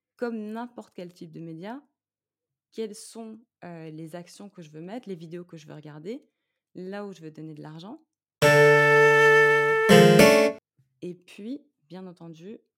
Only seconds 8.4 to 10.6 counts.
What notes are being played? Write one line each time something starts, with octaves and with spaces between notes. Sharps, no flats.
D3 A4
D#3 F3 G#3
A3 C#4 D4